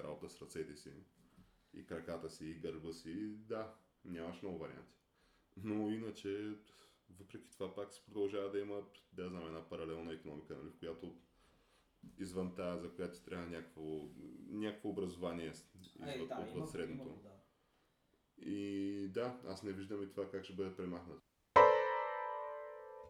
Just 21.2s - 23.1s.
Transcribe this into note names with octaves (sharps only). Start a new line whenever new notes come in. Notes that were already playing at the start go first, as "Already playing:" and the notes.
A4 B4 C5 D5 A#5 B5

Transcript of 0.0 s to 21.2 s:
работа с ръцете си и краката си и гърба си, да, нямаш много варианти. Но иначе, въпреки това пак се продължава да има, да знам, една паралелна економика, нали, в която извън тази, за която трябва някакво, някакво образование Ай, извън, да, отвъд средното. да. И да, аз не виждам и това как ще бъде премахнато,